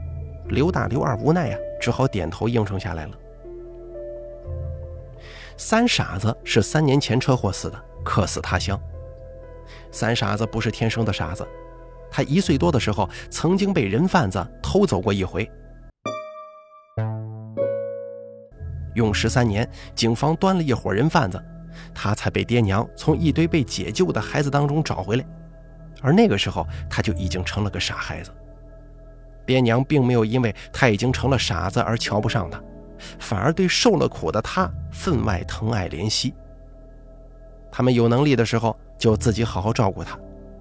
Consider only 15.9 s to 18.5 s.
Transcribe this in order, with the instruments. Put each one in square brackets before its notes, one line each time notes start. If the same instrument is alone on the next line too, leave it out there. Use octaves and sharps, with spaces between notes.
[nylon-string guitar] D#5 [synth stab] D6
[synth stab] A2
[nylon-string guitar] B4 C#5